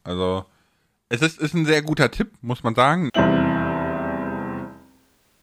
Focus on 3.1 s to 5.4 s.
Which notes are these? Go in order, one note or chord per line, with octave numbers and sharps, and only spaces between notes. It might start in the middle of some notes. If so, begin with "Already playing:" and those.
F1 E2 G3 C4 E4 F#7